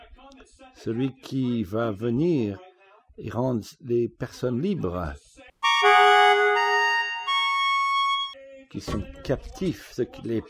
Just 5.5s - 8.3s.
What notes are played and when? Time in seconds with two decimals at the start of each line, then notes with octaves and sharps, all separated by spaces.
5.63 A#5 C#6 D6
5.84 G#4 F#5
6.56 A#5
7.27 C#6